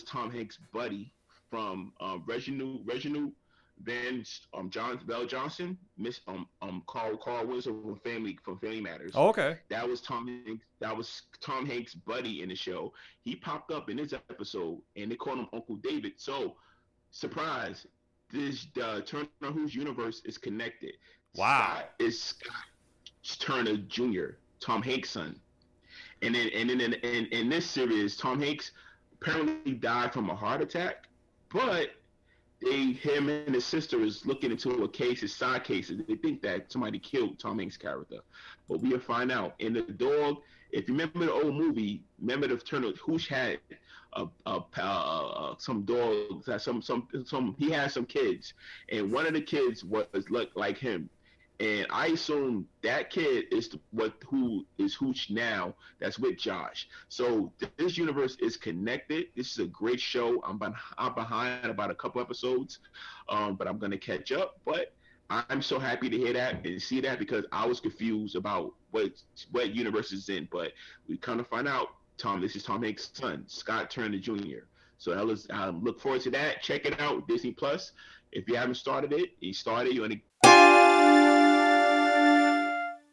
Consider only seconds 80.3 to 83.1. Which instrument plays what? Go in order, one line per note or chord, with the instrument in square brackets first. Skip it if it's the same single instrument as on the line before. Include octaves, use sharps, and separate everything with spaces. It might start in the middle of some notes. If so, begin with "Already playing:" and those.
[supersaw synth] D4 A6 [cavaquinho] F4 G4 [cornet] F5 [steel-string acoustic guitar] G#5